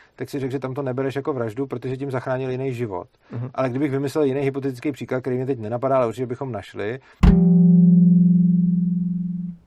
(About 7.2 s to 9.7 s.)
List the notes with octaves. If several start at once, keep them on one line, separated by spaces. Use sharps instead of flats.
F3 G3